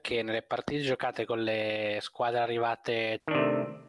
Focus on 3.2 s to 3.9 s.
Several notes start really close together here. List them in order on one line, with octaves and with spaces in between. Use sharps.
D#3 D4 C3 A3